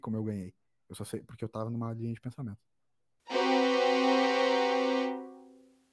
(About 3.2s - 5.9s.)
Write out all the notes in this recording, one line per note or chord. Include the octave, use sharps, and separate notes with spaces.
C4 F#4 G4 B4 A#5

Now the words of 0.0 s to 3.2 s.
como eu ganhei. Eu só sei porque eu tava numa linha de pensamento.